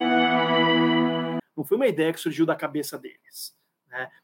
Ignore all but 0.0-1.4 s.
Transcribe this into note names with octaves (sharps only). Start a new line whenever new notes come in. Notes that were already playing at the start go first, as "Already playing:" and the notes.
Already playing: E3 B3 E4 F#5
B5